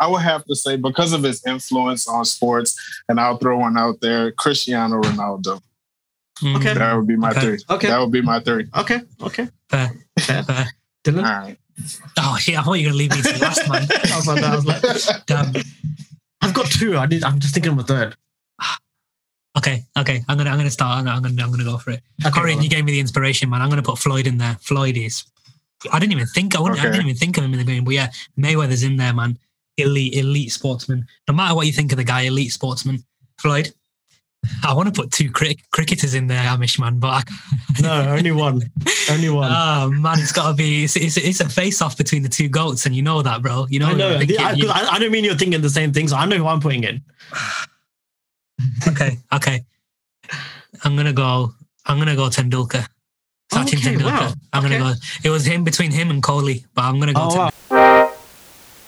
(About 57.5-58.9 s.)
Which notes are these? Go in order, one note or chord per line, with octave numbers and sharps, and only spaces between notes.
C4 G4 A#4 D#5 G5